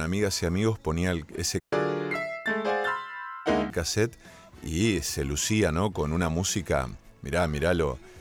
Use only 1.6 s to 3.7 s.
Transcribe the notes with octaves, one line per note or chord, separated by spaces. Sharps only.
D3 F#3 F4 G#4 A#4 D5
E5 E6 B6 C7
G#3 A3 A6
G#4 C5 D5 F5 F#5 G#5
B5 C6 E6 F6 G6 A6
D2 G#3 A#3 D#4 E4 F#5